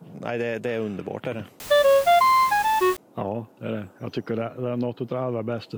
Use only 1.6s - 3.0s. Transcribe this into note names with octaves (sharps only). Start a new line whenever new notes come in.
D5
C#5
F5
C6
G#5
A5
F#4